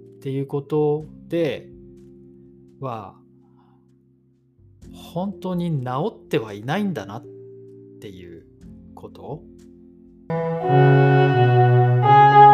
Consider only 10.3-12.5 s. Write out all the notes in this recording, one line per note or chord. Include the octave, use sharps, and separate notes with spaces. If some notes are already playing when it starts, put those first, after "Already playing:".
Already playing: E3
C#3 F#4
B2
C#3 G#4